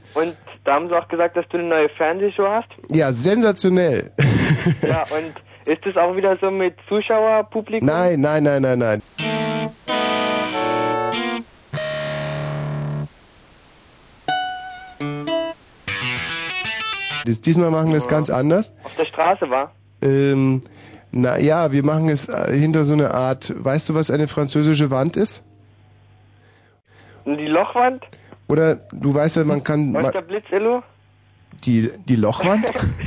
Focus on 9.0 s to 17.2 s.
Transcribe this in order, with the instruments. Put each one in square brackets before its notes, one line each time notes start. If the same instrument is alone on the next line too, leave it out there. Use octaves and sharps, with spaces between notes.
[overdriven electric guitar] D#3 A#3 [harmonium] A3
[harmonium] A3 B4 D#5 [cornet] B3 [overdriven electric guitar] D#4 F#4
[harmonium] A#2 C#5 F#5 [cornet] A4
[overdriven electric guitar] A#3 [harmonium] B3 F4
[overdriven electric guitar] D2 D#5
[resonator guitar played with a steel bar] F#5
D3
E4
[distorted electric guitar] G2
B2
E2
E3
F#4
A3
A4
G4
D3